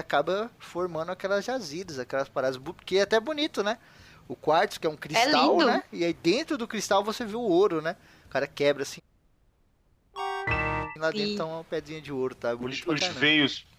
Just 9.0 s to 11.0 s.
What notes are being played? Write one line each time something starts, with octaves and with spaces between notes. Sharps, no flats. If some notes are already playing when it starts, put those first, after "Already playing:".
G4 F#5 A#5 C#6
C2 A#2 D#3 A5 A#5 D6 B6 E7